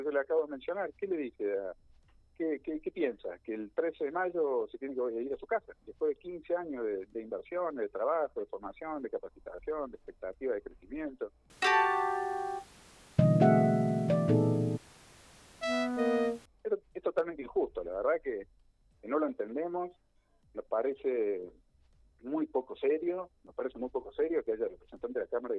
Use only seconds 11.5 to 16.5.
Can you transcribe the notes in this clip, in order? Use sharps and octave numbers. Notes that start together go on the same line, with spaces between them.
F#4 G4 A5
B2 D3 E3 G3 A#3 D#5
A3 C4 F#4 G#4 E5 F#5
E3 D5
A#2 B3 D#4 G#4 A4
B3 E5
A#3 D#5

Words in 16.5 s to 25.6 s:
Es, totalmente injusto, la verdad que no lo entendemos, nos parece muy poco serio, nos parece muy poco serio que haya representantes de la Cámara de